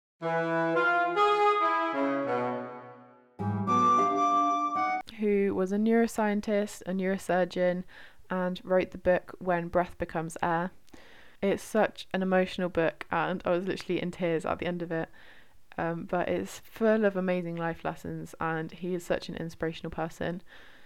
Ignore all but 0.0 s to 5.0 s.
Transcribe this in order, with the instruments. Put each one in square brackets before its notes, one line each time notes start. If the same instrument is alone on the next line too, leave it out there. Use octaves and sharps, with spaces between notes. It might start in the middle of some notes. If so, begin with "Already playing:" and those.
[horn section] E3
F4
G#4
E4
C#3
B2
[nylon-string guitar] G#2 E3 G3
[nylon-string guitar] F#3 B3 A4 [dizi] D6
[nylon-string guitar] D4 G4 F5
[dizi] D6
[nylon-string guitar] D#4 [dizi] F#5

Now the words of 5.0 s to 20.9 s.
who was a neuroscientist, a neurosurgeon, and wrote the book When Breath Becomes Air. It's such an emotional book, and I was literally in tears at the end of it. Um, but it's full of amazing life lessons, and he is such an inspirational person.